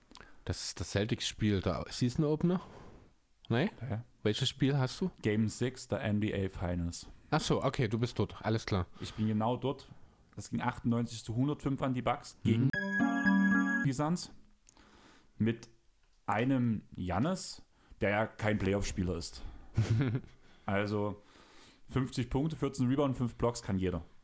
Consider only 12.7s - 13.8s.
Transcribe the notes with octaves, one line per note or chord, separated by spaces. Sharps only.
G3 G#6
A#3 C#4
G3 G#6
A#3 C#4